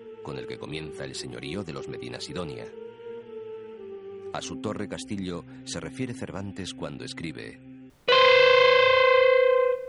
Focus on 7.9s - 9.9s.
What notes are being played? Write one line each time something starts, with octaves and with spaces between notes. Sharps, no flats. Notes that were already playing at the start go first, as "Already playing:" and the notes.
B4 C5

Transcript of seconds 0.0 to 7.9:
con el que comienza el señorío de los Medina Sidonia. A su torre castillo se refiere Cervantes cuando escribe